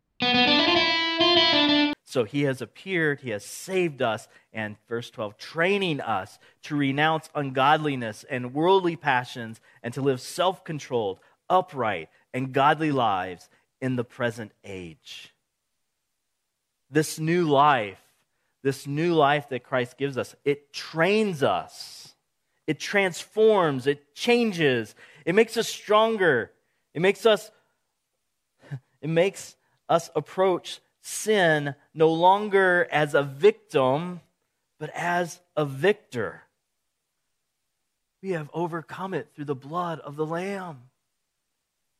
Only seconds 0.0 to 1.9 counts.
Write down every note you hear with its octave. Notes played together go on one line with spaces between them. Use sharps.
B3
B3
D4
E4
F4
E4
F4
E4
D4
D4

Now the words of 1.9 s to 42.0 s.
So he has appeared, he has saved us. And verse 12, training us to renounce ungodliness and worldly passions and to live self controlled, upright, and godly lives in the present age. This new life, this new life that Christ gives us, it trains us, it transforms, it changes, it makes us stronger, it makes us it makes us approach sin no longer as a victim, but as a victor. We have overcome it through the blood of the Lamb.